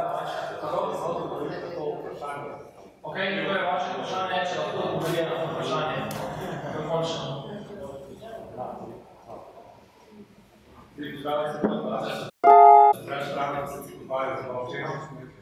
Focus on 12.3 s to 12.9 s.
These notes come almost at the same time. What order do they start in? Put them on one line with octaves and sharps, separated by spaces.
F5 G#4 A5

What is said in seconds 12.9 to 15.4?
se preveč pravno, da se ti pogovarjal z občenom.